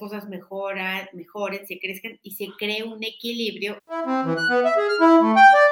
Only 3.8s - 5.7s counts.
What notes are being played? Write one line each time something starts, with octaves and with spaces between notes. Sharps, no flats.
E4
C4
E3
F#6
B3
E5
G#4
F6
E4
A3
G5
D5